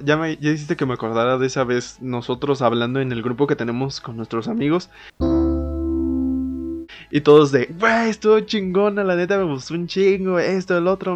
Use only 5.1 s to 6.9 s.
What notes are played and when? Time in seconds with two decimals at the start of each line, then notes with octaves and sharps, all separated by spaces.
5.20 D2 C4 E4